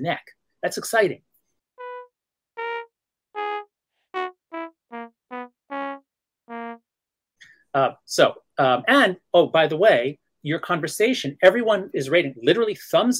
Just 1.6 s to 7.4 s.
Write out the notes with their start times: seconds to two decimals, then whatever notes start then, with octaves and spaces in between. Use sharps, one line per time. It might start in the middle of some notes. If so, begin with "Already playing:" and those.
1.79 B4
2.57 A#4
3.35 G#4
4.14 F#4
4.53 E4
4.92 A#3
5.31 B3
5.71 C#4
6.49 A#3